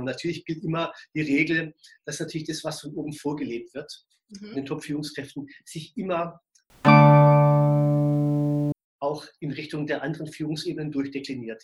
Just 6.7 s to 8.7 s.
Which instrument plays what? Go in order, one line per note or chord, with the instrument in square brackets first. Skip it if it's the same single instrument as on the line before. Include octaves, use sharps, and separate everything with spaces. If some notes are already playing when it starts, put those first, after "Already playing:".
[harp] D3 A3 D6